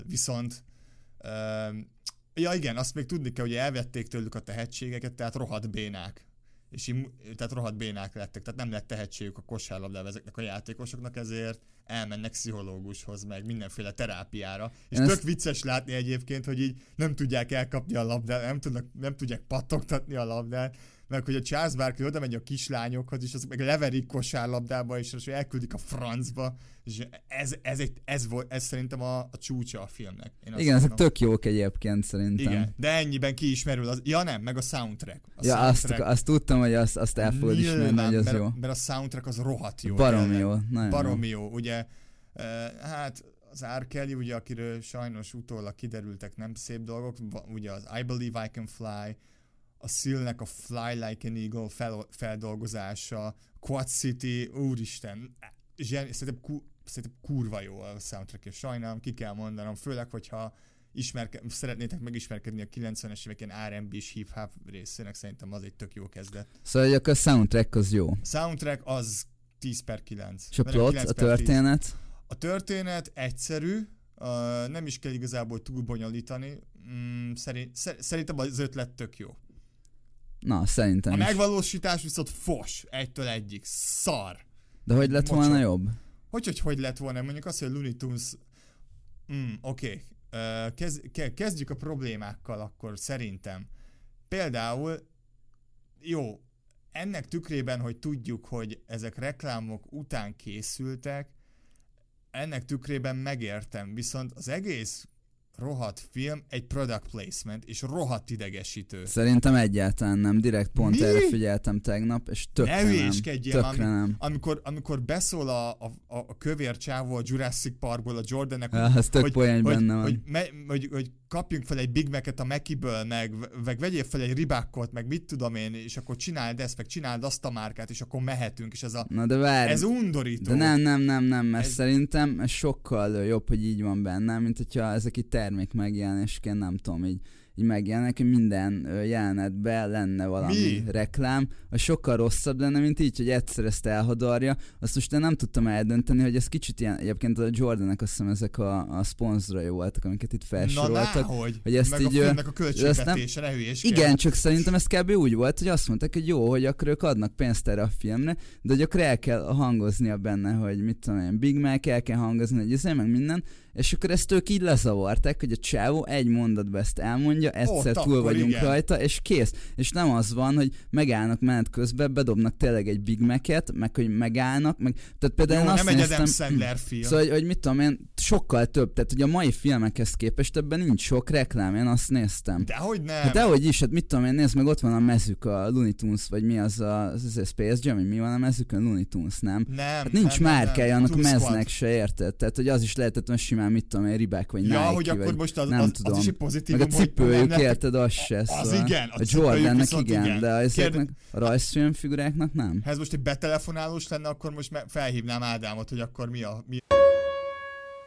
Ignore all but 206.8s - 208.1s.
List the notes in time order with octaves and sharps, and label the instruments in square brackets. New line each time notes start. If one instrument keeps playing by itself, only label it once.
[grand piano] C#5